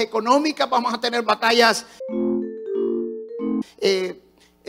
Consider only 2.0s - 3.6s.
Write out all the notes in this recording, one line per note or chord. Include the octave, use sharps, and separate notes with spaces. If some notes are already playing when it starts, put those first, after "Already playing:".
Already playing: C5
A3 C4 F4
A4
A4
G4
A#3 D4 F4 A4
A#4
A3 C4 D#4 A4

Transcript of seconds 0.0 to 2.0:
económicas, vamos a tener batallas